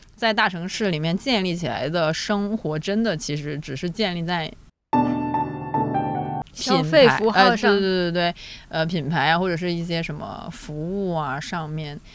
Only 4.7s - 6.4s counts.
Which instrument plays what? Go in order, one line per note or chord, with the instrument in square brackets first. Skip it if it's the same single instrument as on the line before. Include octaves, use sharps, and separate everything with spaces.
[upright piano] E2 B2 A3 D4 A5
A5
E2 B2 A3 D4 A5
G5
F#5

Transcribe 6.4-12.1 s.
消费符号上，对对对对，呃，品牌啊，或者是一些什么服务啊，上面